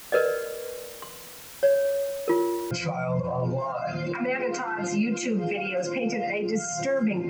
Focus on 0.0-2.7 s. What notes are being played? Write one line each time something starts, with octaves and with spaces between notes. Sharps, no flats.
A#4 B4 D5 D#5
C6
C#5
F4 A#4